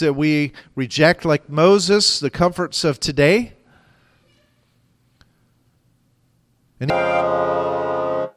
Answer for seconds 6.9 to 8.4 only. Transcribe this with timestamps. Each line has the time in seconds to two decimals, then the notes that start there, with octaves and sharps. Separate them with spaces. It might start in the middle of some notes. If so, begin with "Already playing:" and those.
Already playing: F2 C#3 F3 G#3 F5 G5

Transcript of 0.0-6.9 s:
that we reject, like Moses, the comforts of today. And